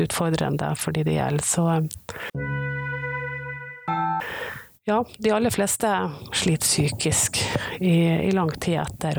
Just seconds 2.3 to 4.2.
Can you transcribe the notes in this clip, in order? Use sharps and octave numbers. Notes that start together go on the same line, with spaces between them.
C#2 C#3 B4
E3 G5 A5 E6